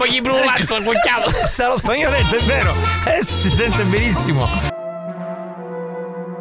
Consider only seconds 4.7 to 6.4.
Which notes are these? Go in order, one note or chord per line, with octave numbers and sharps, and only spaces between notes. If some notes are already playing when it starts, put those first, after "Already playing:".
Already playing: F3 E5
F#3
F3 E5
B4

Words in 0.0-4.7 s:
gli brulazzo al cucchiato. Sa lo spagnoletto, è vero. Adesso si sente benissimo.